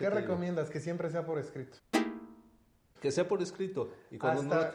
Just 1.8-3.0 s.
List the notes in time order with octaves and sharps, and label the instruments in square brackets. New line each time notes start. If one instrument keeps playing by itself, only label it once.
[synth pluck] A3 A#3 D#4 E4 G4 G#4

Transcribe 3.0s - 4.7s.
Que sea por escrito. Y cuando